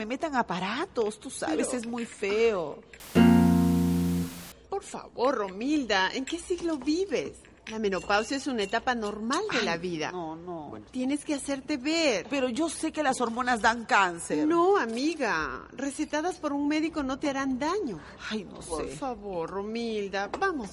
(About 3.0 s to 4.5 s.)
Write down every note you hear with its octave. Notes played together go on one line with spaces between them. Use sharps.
F2 A#3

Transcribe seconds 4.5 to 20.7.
Por favor, Romilda, ¿en qué siglo vives? La menopausia es una etapa normal de la vida. No, no. Tienes que hacerte ver. Pero yo sé que las hormonas dan cáncer. No, amiga. Recetadas por un médico no te harán daño. Ay, no Por sé. favor, Romilda, vamos